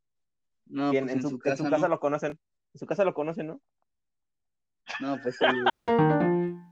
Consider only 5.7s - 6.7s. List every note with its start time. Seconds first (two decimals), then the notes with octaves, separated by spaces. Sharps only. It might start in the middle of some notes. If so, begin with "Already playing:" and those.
5.88 A#3
5.99 D#3
6.09 D4
6.20 F3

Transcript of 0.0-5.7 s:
No, pues en, en su, su en casa, su casa ¿no? lo conocen. En su casa lo conocen, ¿no? No, pues sí.